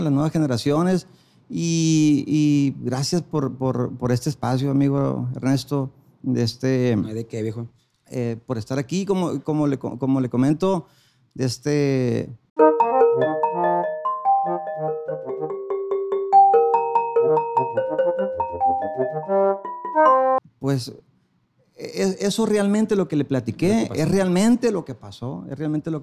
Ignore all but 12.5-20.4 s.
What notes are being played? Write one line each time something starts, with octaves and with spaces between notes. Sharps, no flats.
D#4 A#4
A#3 A#5
C4
A#4
C3
D#3 D#5
A#5
F3
D#5
D#5
C6
G5
F3 D#5
D#5
D#3
A#4
D#3 C5
C3
G4
D#3
G4
G4
G4
G4
G5
A#4
A#5
A#5
C3 A#4
D#3
A#5
C3 A#5
A#2
C5
D#3
C5
F3
G3 C5
F2
A#5
F2
G5
F2
G2 D#5
C3
D#5
D#3
G3 A#5
F4
F4
F4
D#4
C4 C6